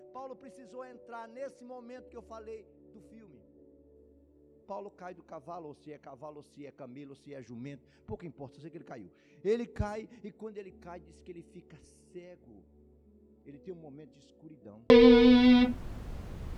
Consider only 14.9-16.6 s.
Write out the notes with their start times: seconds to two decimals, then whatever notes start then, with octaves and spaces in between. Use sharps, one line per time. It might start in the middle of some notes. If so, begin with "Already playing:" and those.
Already playing: B3 A#4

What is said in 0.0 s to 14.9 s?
Paulo precisou entrar nesse momento que eu falei do filme. Paulo cai do cavalo, ou se é cavalo, ou se é camelo, ou se é jumento, pouco importa, só sei que ele caiu. Ele cai, e quando ele cai, diz que ele fica cego. Ele tem um momento de escuridão.